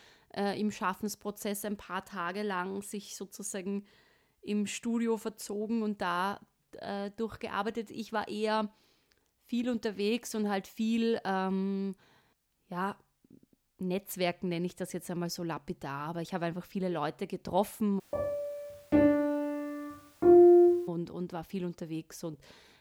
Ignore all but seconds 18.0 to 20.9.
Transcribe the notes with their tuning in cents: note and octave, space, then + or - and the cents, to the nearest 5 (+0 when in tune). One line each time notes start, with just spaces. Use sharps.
D5 -25
D4 -10
F4 +5